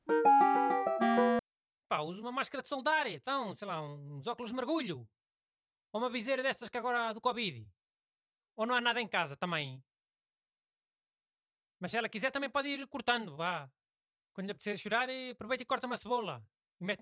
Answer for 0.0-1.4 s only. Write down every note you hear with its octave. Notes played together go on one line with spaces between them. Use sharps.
D#4 A#4
C#4 G#5
G4
B4
G4
E5
A#3 G4
B4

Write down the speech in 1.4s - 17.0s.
Pá, usa uma máscara de soldar, então, sei lá, uns óculos de mergulho. Ou uma viseira dessas que agora há do Covid. Ou não há nada em casa também. Mas se ela quiser também pode ir cortando, vá. Quando lhe apetecer chorar, eh, aproveita e corta uma cebola. E mete